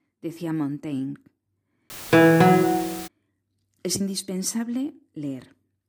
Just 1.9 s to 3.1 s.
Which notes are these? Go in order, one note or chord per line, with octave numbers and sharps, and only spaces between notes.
E3
F#3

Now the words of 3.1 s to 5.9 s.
Es indispensable leer